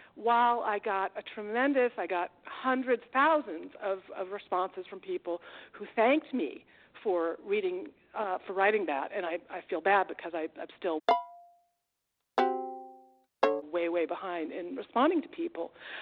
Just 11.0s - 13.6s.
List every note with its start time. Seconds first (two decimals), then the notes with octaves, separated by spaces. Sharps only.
11.09 F5 B5
12.38 C4 F#4 G4
13.43 D3 C#5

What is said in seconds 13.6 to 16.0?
way way behind in responding to people.